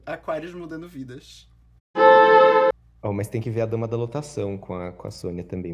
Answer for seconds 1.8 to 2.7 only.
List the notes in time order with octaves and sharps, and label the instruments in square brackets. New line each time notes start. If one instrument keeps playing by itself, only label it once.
[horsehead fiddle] A4 C5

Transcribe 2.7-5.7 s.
Ó, mas tem que ver a Dama da Lotação com a, com a Sônia também,